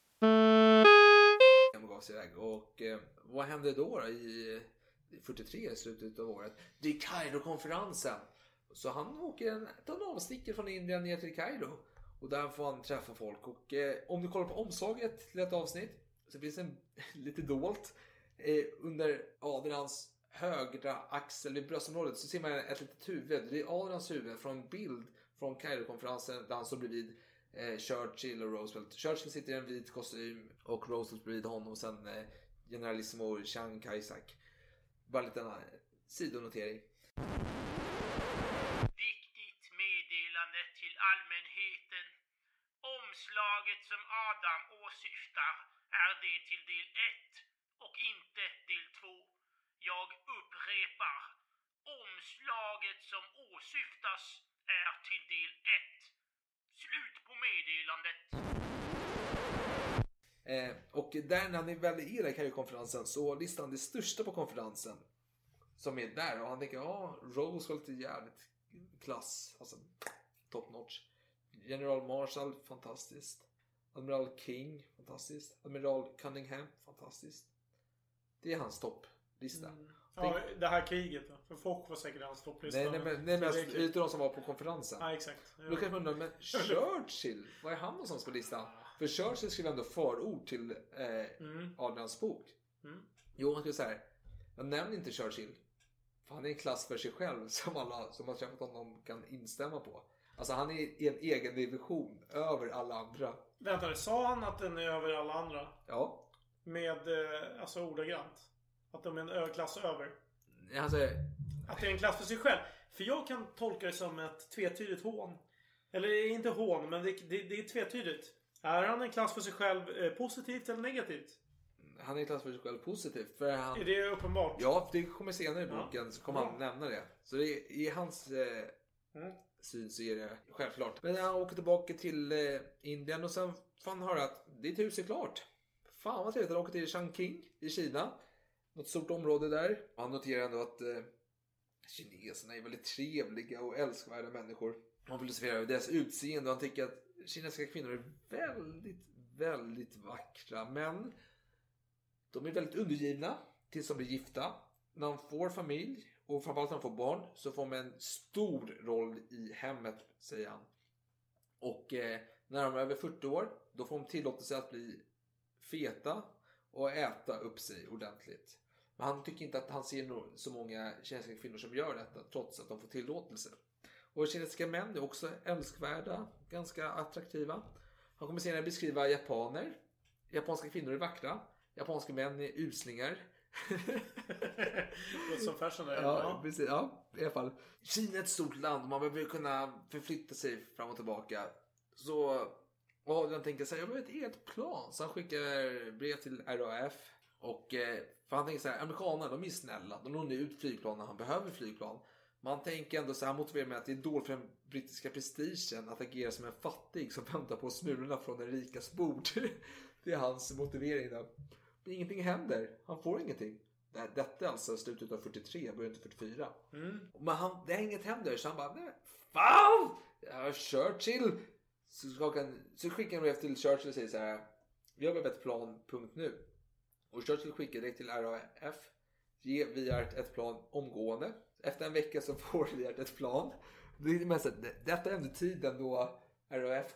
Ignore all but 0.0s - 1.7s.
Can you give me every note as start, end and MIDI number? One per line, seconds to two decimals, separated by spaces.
0.22 0.83 57
0.84 1.33 68
1.40 1.65 72